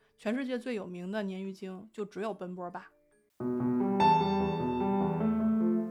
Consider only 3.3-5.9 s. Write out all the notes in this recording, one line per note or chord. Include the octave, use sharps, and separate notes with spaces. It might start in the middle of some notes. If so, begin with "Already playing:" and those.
B2
B2
G3
E2 A5
G3
E2
B2
G3
E2
A3
A3
F3